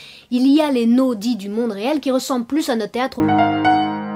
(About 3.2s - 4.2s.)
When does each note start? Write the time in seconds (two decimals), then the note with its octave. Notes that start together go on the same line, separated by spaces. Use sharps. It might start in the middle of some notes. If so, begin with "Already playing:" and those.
Already playing: G#2 D#3
3.28 F#5
3.38 F5
3.65 F#5